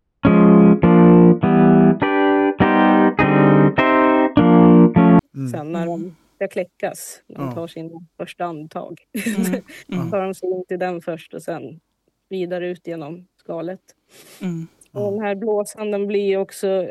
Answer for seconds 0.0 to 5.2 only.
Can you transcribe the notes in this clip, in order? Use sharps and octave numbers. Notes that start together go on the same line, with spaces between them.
F3 G#3 C#4
F3 A#3 D4
E3 G3 B3
D4 G4 B4 D5
G3 B3 D#4 G4 C5
D3 G3 C4 D#4 G#4
C4 D#4 G4 C5 E5
F3 A#3 D4
F3 A3 C#4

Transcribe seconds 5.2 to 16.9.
Mm. sen när de ska kläckas, när de tar sin första andetag. Mm. Då tar de sig in till den först och sen vidare ut genom skalet. Mm. Och den här blåsan den blir också,